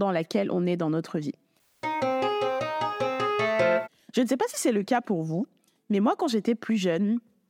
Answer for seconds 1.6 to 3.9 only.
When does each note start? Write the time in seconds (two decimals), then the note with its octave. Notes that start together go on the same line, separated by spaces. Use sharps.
1.83 D#4
2.02 C4
2.22 G#4
2.41 C4
2.61 D#4
2.81 G#4
3.00 C4
3.20 G#4
3.39 A3
3.59 F3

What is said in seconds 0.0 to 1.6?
dans laquelle on est dans notre vie.